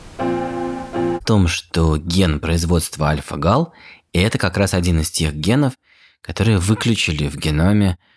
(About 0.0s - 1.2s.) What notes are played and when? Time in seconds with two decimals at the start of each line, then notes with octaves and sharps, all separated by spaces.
0.19 A#2 F3 C4 F4
0.93 A#2 F3 C4 F4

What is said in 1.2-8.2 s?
том, что ген производства альфа-гал– это как раз один из тех генов, которые выключили в геноме